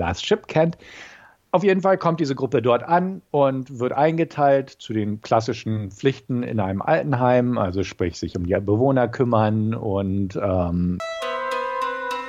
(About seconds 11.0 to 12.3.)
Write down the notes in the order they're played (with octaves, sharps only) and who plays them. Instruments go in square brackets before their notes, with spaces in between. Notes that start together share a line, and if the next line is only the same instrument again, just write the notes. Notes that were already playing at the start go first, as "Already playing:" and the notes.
Already playing: [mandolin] E5
[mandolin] B3 [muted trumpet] C5
[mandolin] B3
[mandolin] C4 [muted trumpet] B4
[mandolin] C4